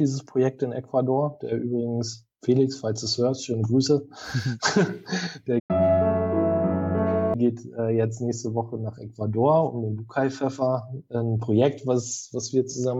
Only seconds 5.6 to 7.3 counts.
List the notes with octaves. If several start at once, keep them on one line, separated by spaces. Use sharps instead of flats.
F#2 E5
A3
E3
F#2
A3